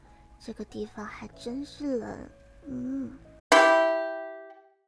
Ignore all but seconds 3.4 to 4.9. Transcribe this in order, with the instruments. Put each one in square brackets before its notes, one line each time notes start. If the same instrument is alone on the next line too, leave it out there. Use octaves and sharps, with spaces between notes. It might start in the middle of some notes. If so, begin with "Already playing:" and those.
[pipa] E4 G4